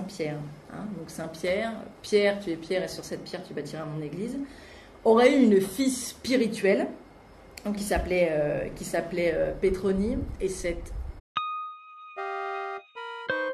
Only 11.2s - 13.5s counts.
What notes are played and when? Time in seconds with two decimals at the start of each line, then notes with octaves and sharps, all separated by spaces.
11.37 D#6
12.17 G4 D#5 F5
12.96 A#4 B5
13.30 D#4 B4 C5 C#6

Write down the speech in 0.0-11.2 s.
Pierre. Hein. donc Saint Pierre, Pierre, tu es Pierre, et sur cette pierre tu bâtiras mon église, aurait eu une fille spirituelle qui s'appelait euh, qui s'appelait euh, et cette